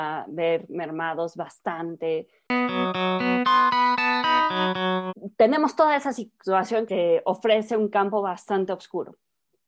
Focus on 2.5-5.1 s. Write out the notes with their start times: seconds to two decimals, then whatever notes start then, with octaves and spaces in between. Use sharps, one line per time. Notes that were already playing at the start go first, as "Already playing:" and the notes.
Already playing: B3 D#5
2.69 F#3
2.95 F#3
3.20 B3
3.46 B3 C6
3.72 B3 B5
3.98 B3 A5
4.24 D#4 B5
4.50 F#3
4.75 F#3